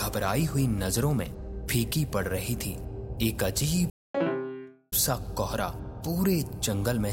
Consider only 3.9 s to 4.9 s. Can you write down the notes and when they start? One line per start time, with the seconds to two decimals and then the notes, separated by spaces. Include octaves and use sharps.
4.14 C#4
4.20 E3
4.26 C3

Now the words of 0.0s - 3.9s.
घबराई हुई नज़रों में फीकी पड़ रही थी। एक अजीब